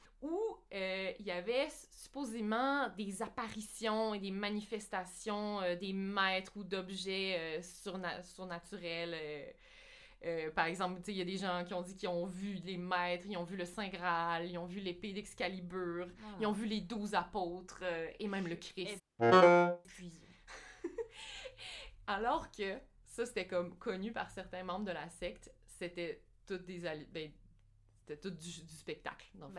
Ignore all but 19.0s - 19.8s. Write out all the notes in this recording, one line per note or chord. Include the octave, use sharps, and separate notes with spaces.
A#2
F#3
F3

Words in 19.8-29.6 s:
Épuisé. Alors que ça, c'était comme connu par certains membres de la secte, c'était tout des ben, c'était tout du, du spectacle, dans le fond.